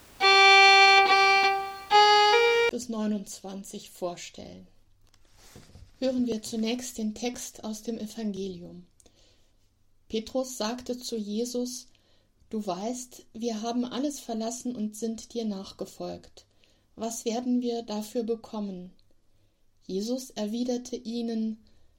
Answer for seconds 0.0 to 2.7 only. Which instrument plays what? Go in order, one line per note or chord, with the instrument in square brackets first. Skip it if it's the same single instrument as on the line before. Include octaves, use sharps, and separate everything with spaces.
[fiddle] G4
G4
G#4
A#4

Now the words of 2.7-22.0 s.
bis 29 vorstellen. Hören wir zunächst den Text aus dem Evangelium. Petrus sagte zu Jesus, Du weißt, wir haben alles verlassen und sind dir nachgefolgt. Was werden wir dafür bekommen? Jesus erwiderte ihnen,